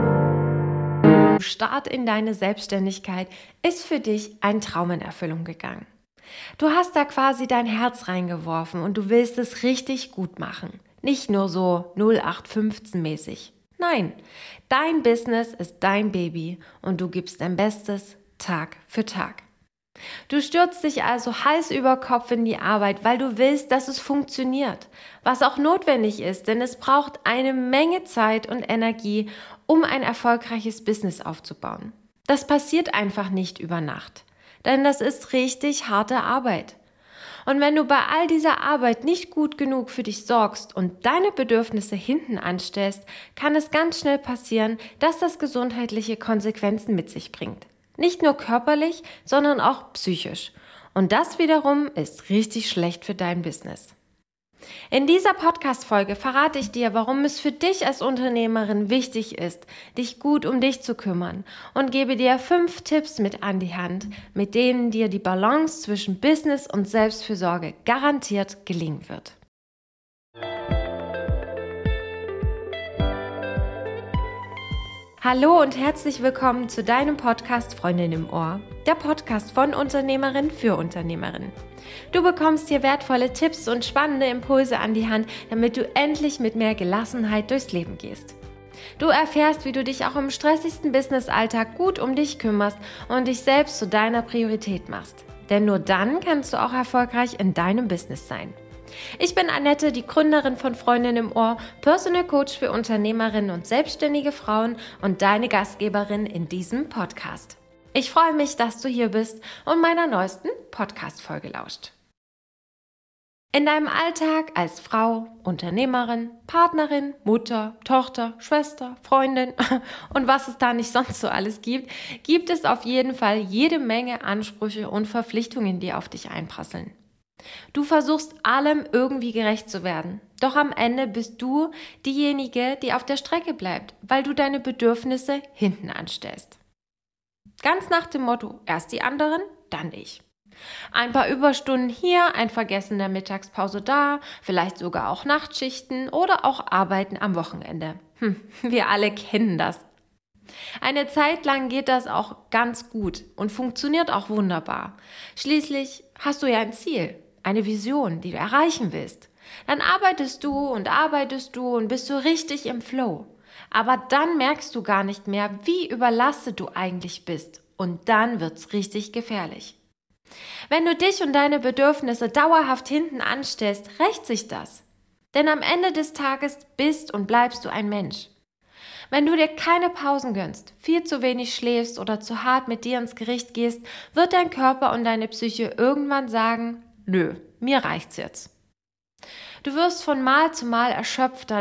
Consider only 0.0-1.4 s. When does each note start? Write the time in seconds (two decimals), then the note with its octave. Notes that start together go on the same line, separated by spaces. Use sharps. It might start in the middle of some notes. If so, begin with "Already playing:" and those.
Already playing: G2 D3 F3 A#3 F4
1.04 D#3 G#3 D#4